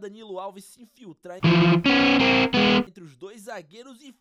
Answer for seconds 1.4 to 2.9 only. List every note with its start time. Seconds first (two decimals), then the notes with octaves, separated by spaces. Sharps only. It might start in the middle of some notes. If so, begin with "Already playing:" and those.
1.44 E3 F3
1.86 B3 C#4
2.20 C4 A#4
2.54 G#3 B3